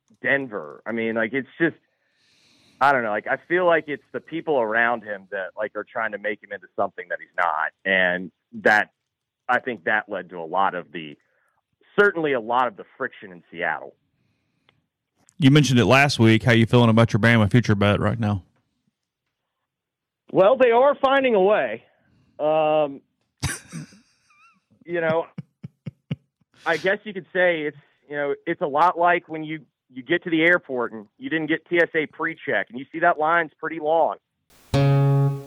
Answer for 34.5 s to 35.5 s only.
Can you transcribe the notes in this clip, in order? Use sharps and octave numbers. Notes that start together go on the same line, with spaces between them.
C#3